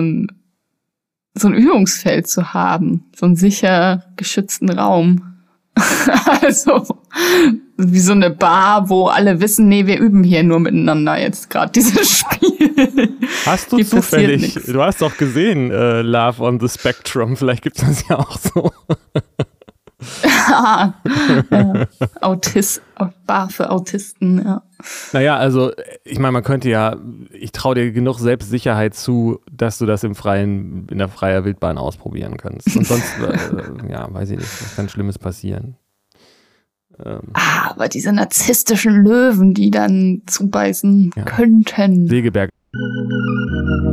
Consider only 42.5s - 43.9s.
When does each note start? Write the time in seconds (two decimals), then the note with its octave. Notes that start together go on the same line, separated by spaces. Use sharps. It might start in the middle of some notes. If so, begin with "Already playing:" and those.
42.74 B2 G#3 B3 F#6
43.11 F#6
43.19 F6
43.28 D#6
43.36 F6
43.47 D#2 C#3 F#3 A#3 D#4 F#6
43.66 F6